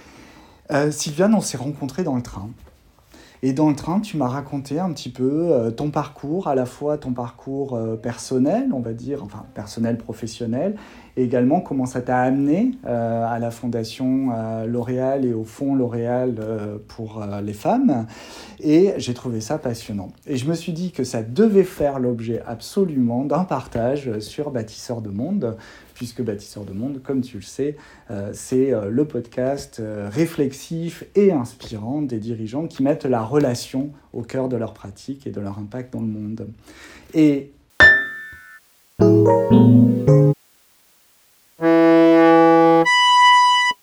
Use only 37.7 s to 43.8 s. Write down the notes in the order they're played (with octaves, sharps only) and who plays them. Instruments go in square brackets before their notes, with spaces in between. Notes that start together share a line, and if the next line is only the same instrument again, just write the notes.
[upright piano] A6
[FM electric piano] A2 F#3 E4 G#4
A#4 C#5 A#5
A#2 G3 A3 B3
D3 G#4 C5
[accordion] E3
B5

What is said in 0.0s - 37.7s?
Euh, Sylviane, on s'est rencontrés dans le train. Et dans le train, tu m'as raconté un petit peu euh, ton parcours, à la fois ton parcours euh, personnel, on va dire, enfin personnel, professionnel, et également comment ça t'a amené euh, à la fondation L'Oréal et au fond L'Oréal pour les femmes. Et j'ai trouvé ça passionnant. Et je me suis dit que ça devait faire l'objet absolument d'un partage sur Bâtisseur de Monde, puisque Bâtisseur de Monde, comme tu le sais, euh, c'est euh, le podcast euh, réflexif et inspirant des dirigeants qui mettent la relation au cœur de leur pratique et de leur impact dans le monde. Et